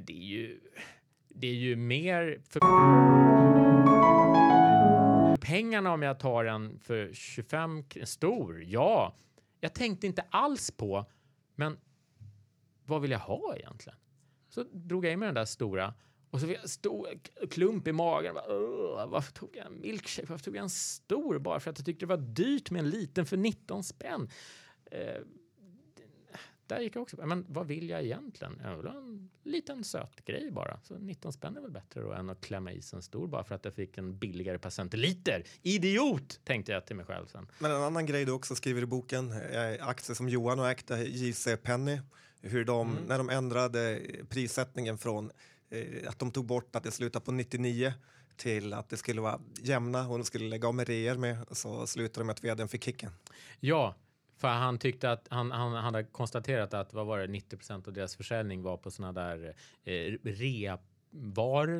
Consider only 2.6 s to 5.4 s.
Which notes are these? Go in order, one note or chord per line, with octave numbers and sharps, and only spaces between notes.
F#3 C#6
C#3
B3
C#3
A3
D3
C#4
D3
A3 C#6
E3 B5
C#4 B5
E3 G#5
E3 F#5
A2
G#3
C#4
E3